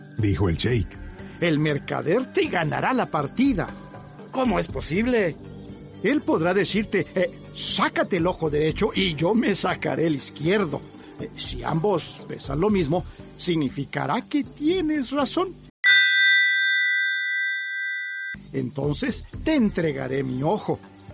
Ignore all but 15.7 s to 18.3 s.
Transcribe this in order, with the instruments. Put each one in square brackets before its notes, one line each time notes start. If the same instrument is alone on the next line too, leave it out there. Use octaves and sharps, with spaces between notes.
[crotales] F#6 G6 B6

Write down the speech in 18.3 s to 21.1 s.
Entonces te entregaré mi ojo.